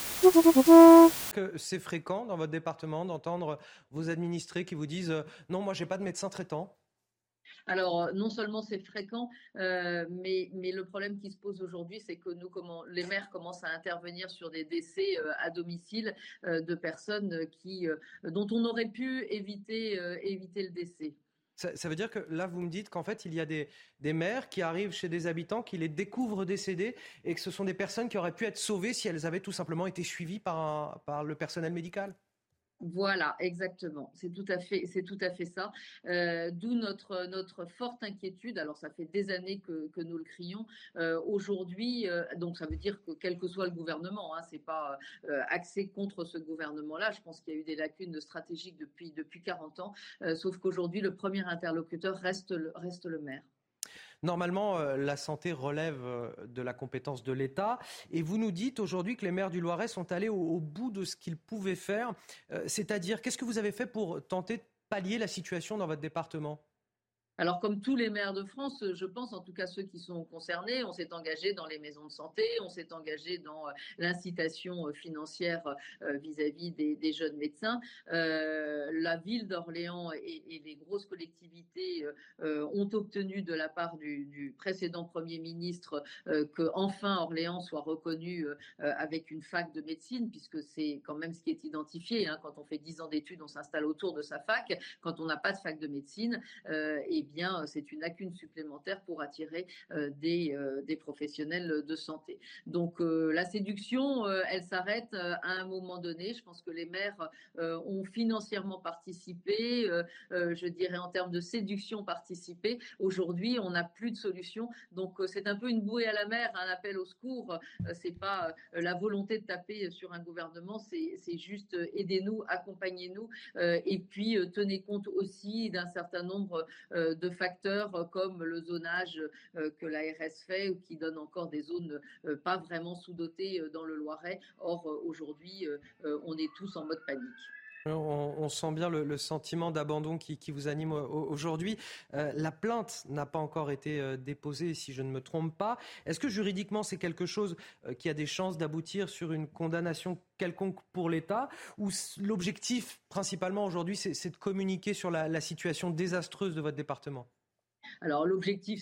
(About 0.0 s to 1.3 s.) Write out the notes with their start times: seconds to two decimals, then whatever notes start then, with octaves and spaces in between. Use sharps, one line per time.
0.23 F#4
0.34 E4
0.44 E4
0.55 C4
0.67 E4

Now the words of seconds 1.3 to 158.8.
que c'est fréquent dans votre département d'entendre vos administrés qui vous disent euh, non, moi j'ai pas de médecin traitant? Alors, euh, non seulement c'est fréquent, euh, mais, le problème qui se pose aujourd'hui, c'est que nous, comment, les maires commencent à intervenir sur des décès à domicile de personnes dont on aurait pu éviter, éviter le décès. Ça, veut dire que là, vous me dites qu'en fait, il y a des, des maires qui arrivent chez des habitants, qui les découvrent décédés, et que ce sont des personnes qui auraient pu être sauvées si elles avaient tout simplement été suivies par, par le personnel médical. Voilà, exactement. C'est tout à fait, c'est tout à fait ça. Euh, d'où notre notre forte inquiétude. Alors, ça fait des années que, que nous le crions. Euh, aujourd'hui, euh, donc ça veut dire que quel que soit le gouvernement, hein, c'est pas axé contre ce gouvernement-là. Je pense qu'il y a eu des lacunes stratégiques depuis depuis 40 ans. sauf qu'aujourd'hui, le premier interlocuteur reste reste le maire. Normalement, euh, la santé relève euh, de la compétence de l'État. Et vous nous dites aujourd'hui que les maires du Loiret sont allés au, bout de ce qu'ils pouvaient faire. Euh, c'est-à-dire, qu'est-ce que vous avez fait pour tenter de pallier la situation dans votre département? Alors, comme tous les maires de France, je pense, en tout cas ceux qui sont concernés, on s'est engagé dans les maisons de santé, on s'est engagé dans euh, l'incitation euh, financière euh, vis-à-vis des, jeunes médecins. la ville d'Orléans et, les grosses collectivités ont obtenu de la part du, précédent Premier ministre que enfin Orléans soit reconnu avec une fac de médecine, puisque c'est quand même ce qui est identifié. Hein. quand on fait 10 ans d'études, on s'installe autour de sa fac. Quand on n'a pas de fac de médecine, et bien, euh, c'est une lacune supplémentaire pour attirer euh, des, euh, des professionnels de santé. Donc, la séduction, elle s'arrête à un moment donné. Je pense que les maires ont financièrement participé, je dirais en termes de séduction participé. Aujourd'hui, on n'a plus de solution. Donc, c'est un peu une bouée à la mer, un appel au secours. c'est pas la volonté de taper sur un gouvernement, c'est juste aidez-nous, accompagnez-nous, et puis tenez compte aussi d'un certain nombre de facteurs comme le zonage euh, que l'ARS fait ou qui donne encore des zones euh, pas vraiment sous-dotées euh, dans le Loiret. Or, aujourd'hui, on est tous en mode panique. On, sent bien le, sentiment d'abandon qui, vous anime aujourd'hui. la plainte n'a pas encore été déposée, si je ne me trompe pas. Est-ce que juridiquement, c'est quelque chose qui a des chances d'aboutir sur une condamnation quelconque pour l'État? Ou l'objectif, principalement aujourd'hui, c'est de communiquer sur la situation désastreuse de votre département? Alors l'objectif,